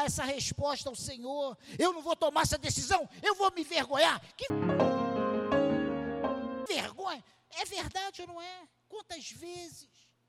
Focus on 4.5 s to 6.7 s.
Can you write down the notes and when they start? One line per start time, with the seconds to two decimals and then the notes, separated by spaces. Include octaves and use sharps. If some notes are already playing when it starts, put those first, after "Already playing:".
Already playing: G#2 C#3 G#3 G#4
4.62 F3
4.69 C#5
4.80 A#3 C4 C5
4.98 A#3
5.16 G#3
5.33 G#3
5.52 D#3 C#4 C#5
5.70 D#2
5.87 A#3
6.06 A#3
6.23 A#3 C4 C5
6.42 A#3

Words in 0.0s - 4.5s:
essa resposta ao Senhor. Eu não vou tomar essa decisão, eu vou me vergonhar. Que